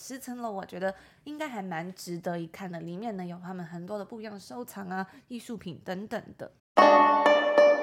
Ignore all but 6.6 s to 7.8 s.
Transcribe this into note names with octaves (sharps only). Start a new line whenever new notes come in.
G#3 D4 F#4
D5
D5